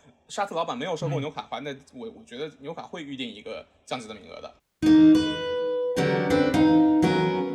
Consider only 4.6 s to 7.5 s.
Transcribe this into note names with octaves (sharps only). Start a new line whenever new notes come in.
A#3 D#4
B4
D3 F#3 C#4 D4 G4 A#4
C4 D4 B4
D#4 F5
F#3 B3 C#4 A#4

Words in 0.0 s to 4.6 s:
沙特老板没有收购纽卡的话，那我我觉得纽卡会预定一个降级的名额的。